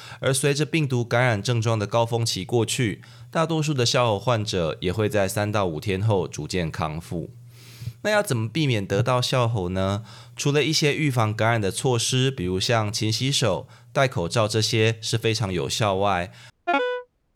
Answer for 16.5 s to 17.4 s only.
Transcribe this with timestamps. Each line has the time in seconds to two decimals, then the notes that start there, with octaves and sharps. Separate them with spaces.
16.68 F4
16.73 C#4
16.79 B4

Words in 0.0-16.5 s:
而随着病毒感染症状的高峰期过去，大多数的笑吼患者也会在三到五天后逐渐康复。那要怎么避免得到笑吼呢？除了一些预防感染的措施，比如像勤洗手、戴口罩这些是非常有效外，